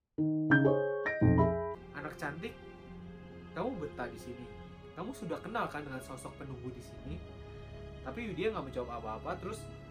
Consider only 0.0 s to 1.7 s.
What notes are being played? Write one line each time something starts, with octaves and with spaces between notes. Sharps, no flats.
D#3
C#3 D#4 G6
G#4 C5 C#5
D#5 A#6 D7
B1 F2
G#4 E5 B5